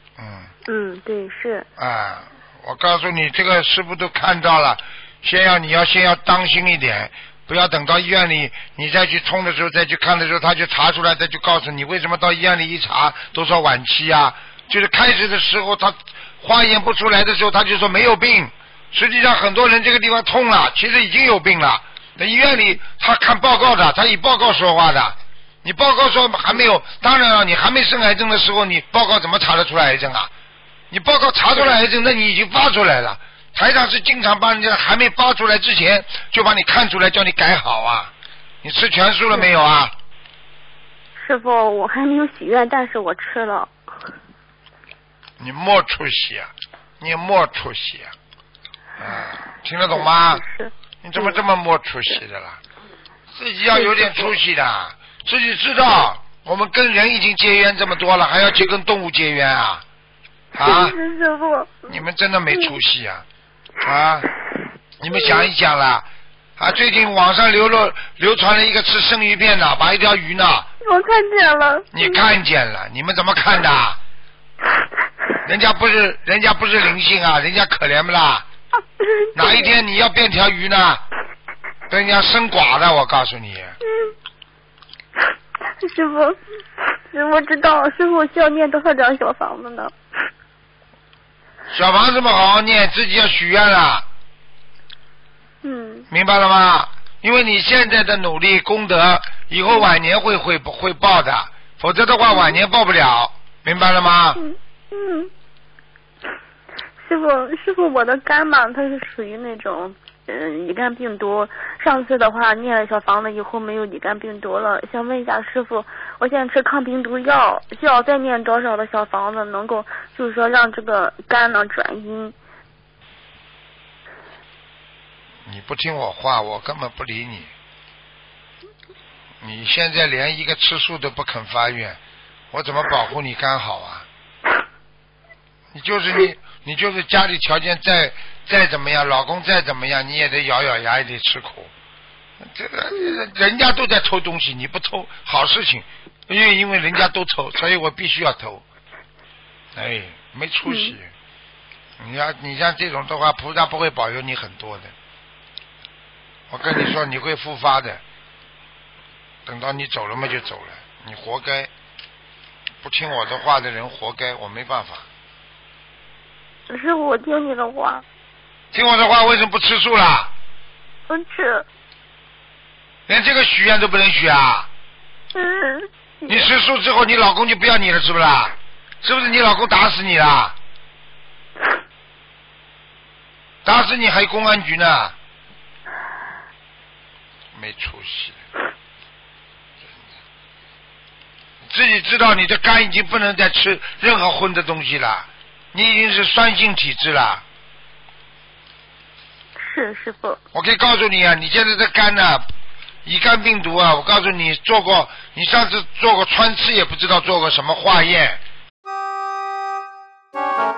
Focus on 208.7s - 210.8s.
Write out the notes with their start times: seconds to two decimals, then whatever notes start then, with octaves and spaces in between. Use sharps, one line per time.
208.86 G4 D#6
210.35 C#4 D4 G4 C#5
210.57 A3 C#4 A#4